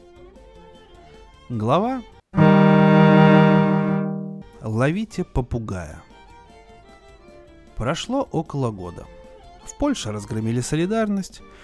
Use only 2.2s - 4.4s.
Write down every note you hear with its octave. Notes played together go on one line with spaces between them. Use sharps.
D#3 G3